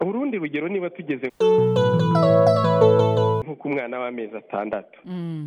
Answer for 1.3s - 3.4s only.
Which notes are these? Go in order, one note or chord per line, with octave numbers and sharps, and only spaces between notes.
F#3 A4
B2
A2 B4
E3
B4
E3 E5
C#5
A2
A2 E5
C#5
E3 B4
A2 A4
A2 A4
A2 B4